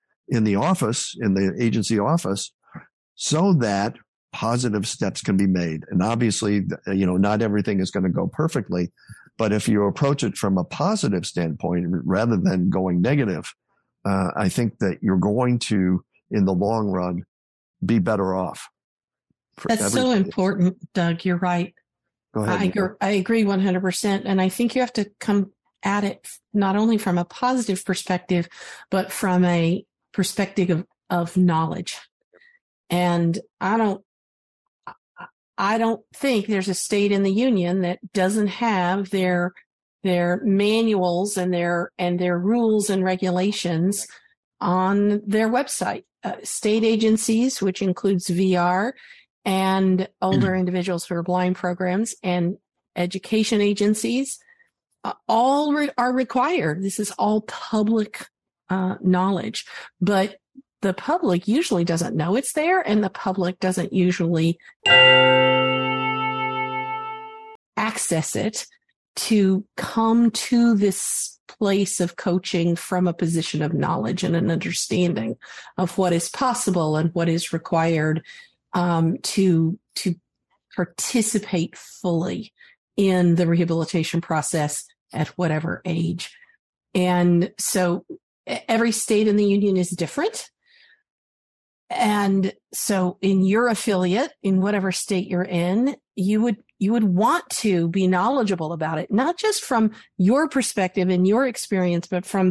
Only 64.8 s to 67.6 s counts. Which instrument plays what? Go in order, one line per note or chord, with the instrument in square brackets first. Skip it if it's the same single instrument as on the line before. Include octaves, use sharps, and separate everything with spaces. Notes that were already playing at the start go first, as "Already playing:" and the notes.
[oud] C3 C4 F4 [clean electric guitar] G4 F5 [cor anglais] A4 [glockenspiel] F7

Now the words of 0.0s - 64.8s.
in the office, in the agency office so that positive steps can be made. And obviously, you know, not everything is going to go perfectly, but if you approach it from a positive standpoint rather than going negative, uh, I think that you're going to, in the long run, be better off. That's so important, Doug. You're right. Go ahead. I agree, I agree 100%. And I think you have to come at it not only from a positive perspective, but from a perspective of, of knowledge. And I don't, I don't think there's a state in the union that doesn't have their, their manuals and their, and their rules and regulations on their website. Uh, state agencies, which includes VR and older individuals who are blind programs and education agencies uh, all re- are required. This is all public uh, knowledge, but the public usually doesn't know it's there and the public doesn't usually